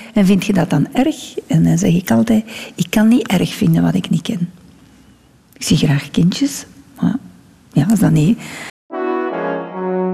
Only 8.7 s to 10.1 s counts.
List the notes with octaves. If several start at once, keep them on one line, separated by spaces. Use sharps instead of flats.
B3 D4 E4 F#4
F3 G#3 A#3 C#4
F#3